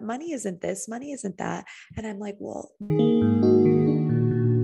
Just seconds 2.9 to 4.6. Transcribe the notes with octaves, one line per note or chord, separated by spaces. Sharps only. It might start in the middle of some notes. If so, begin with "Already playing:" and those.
Already playing: D#3 G#4
A#3
G#2
D#4 F#4
D#3
D4
A#2
A#2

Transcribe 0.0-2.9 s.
Money isn't this money isn't that. And i'm like well